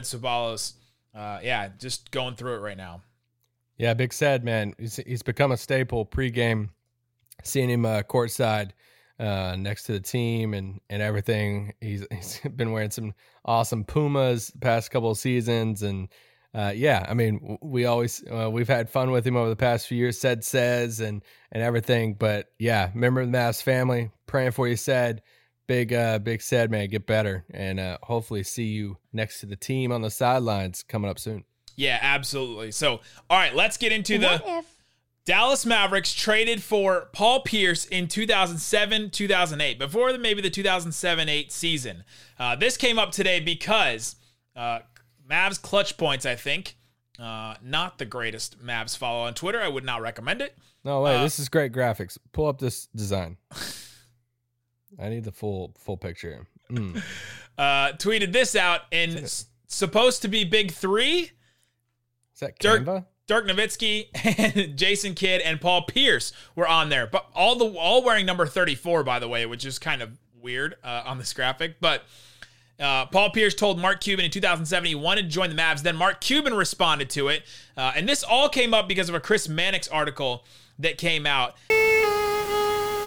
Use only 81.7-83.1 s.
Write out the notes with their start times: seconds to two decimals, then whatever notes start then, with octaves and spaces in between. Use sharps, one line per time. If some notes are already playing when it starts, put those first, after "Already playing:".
Already playing: A4
82.03 G#4
82.49 G#4